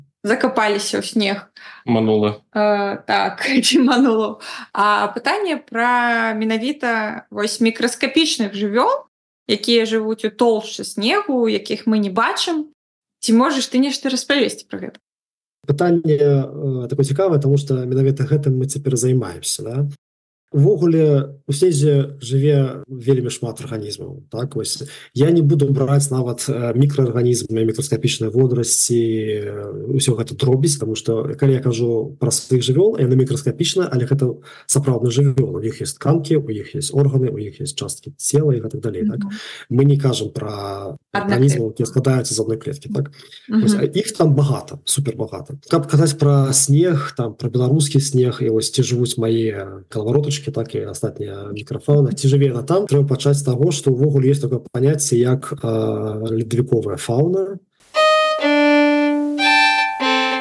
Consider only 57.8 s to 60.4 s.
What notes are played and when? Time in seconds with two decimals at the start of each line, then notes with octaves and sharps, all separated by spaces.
57.95 D#5
58.41 D4
59.39 G5 A5
60.00 C4 A4